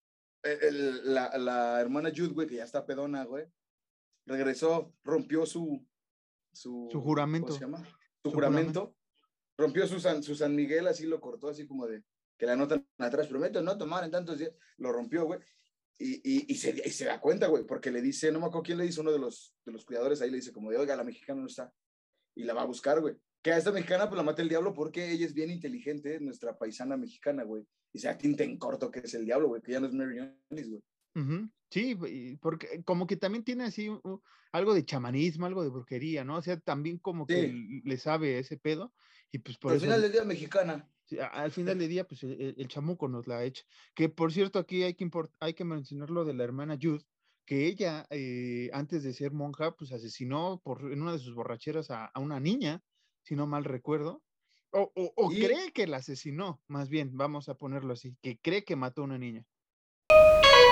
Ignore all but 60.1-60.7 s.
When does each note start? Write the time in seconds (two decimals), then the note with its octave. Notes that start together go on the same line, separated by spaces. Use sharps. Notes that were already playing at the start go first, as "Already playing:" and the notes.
Already playing: D#5
60.44 C#5
60.53 B4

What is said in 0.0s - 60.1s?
la, la, hermana Jude, güey, que ya está pedona, güey, regresó, rompió su, su, juramento. ¿Cómo se llama? Su, juramento. Rompió su San, su San Miguel, así lo cortó, así como de, que la anotan atrás, prometo no tomar en tantos días, lo rompió, güey. Y, y, se, y, se, da cuenta, güey, porque le dice, no me acuerdo quién le dice, uno de los, de los cuidadores ahí le dice, como de, oiga, la mexicana no está. Y la va a buscar, güey. Que a esta mexicana, pues la mata el diablo porque ella es bien inteligente, nuestra paisana mexicana, güey. Y se tinta en corto que es el diablo, güey, que ya no es Mary güey. Sí, porque como que también tiene así algo de chamanismo, algo de brujería, ¿no? O sea, también como que le sabe ese pedo. Y pues por Al final del día mexicana al final del día, pues el, chamuco nos la ha hecho. Que por cierto, aquí hay que, hay que mencionar lo de la hermana Jude, que ella, eh, antes de ser monja, pues asesinó por, en una de sus borracheras a, una niña, si no mal recuerdo. O, o, cree que la asesinó, más bien, vamos a ponerlo así, que cree que mató a una niña.